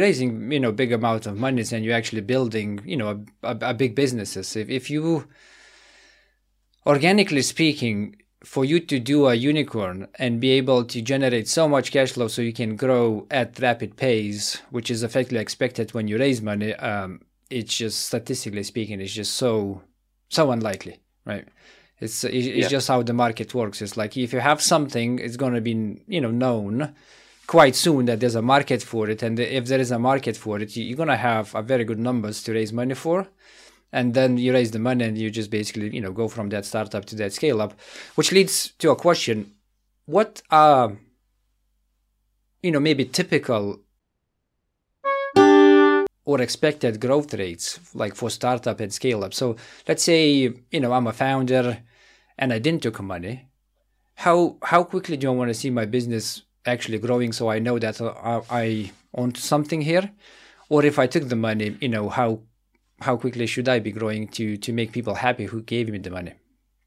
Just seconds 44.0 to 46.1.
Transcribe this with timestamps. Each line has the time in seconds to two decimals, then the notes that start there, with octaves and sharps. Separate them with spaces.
45.05 C#5
45.36 D4 G4